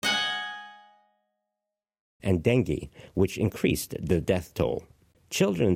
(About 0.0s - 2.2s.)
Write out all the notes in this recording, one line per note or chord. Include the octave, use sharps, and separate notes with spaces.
D#5 F#5 G#5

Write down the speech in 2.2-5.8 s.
and dengue, which increased the death toll. Children